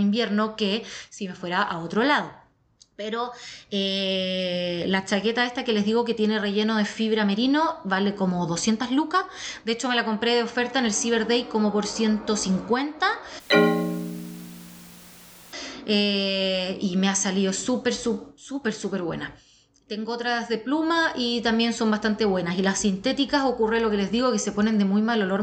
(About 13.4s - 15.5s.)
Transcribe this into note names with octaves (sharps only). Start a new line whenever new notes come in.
F3 A#3 D#4 G#4 C#5 D5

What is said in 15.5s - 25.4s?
eh, y me ha salido súper, súper, súper buena. Tengo otras de pluma y también son bastante buenas. Y las sintéticas ocurre lo que les digo, que se ponen de muy mal olor